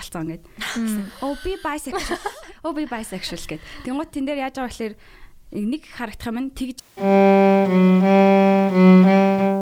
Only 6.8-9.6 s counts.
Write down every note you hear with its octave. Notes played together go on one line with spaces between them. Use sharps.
G3
F#3
G3
F#3
G3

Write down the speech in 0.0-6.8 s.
болсон ингээд. Оо би bisexual. Оо би bisexual гэд. Тэгвэл тэн дээр яаж байгаа гэхээр нэг харагдах юм тэгж